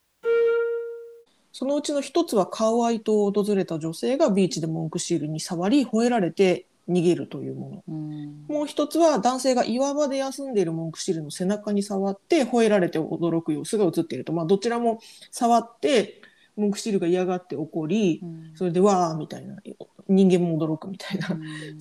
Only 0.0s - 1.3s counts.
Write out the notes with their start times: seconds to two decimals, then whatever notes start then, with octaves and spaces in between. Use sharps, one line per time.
0.25 A#4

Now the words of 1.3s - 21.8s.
そのうちの1つはカウアイ島を訪れた女性がビーチで文句シールに触り、吠えられて逃げるというもの。うんもう一つは男性が岩場で休んでいる文句シールの背中に触って吠えられて驚く様子が映っていると。まあどちらも触って文句シールが嫌がって怒りう、ん。それでわーみたいな、人間も驚くみたいな、うん。